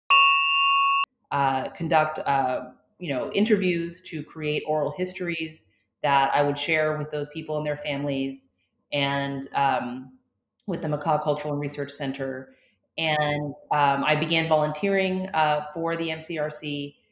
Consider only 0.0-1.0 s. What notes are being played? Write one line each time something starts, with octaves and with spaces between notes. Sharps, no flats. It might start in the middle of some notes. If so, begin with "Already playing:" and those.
C#6 E7 F7